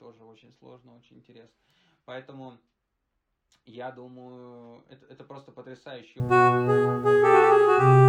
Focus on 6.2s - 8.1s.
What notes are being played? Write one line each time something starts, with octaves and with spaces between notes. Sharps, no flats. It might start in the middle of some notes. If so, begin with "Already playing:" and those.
Already playing: B2
F#4
G#4
G#4
G4 A4
F#4
G4
G#4
F#4
C3 G4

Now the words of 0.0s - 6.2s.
тоже очень сложно, очень интересно. Поэтому я думаю, это, это просто потрясающий